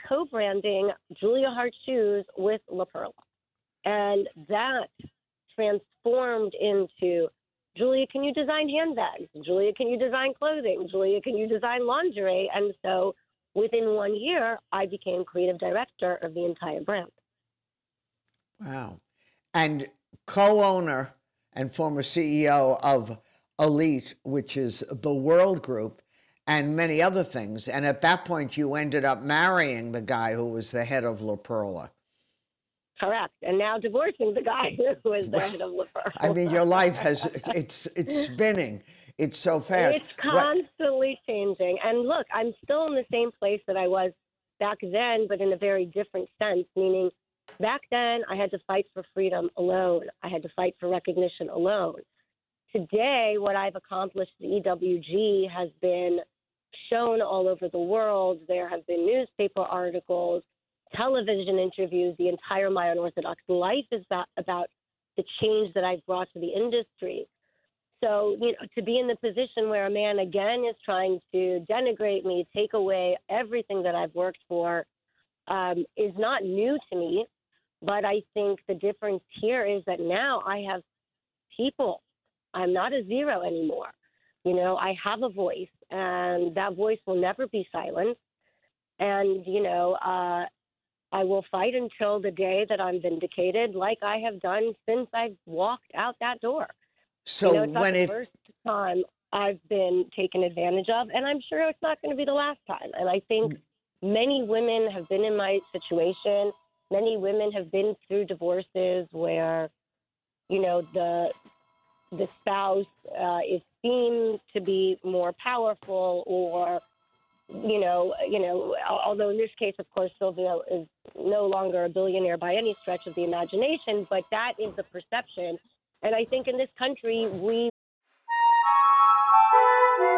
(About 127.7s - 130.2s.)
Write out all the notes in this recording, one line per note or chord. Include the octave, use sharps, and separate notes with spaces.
A#5
G#5 C#6 E6
G5 A5
A4 B4 B5
F#4 F5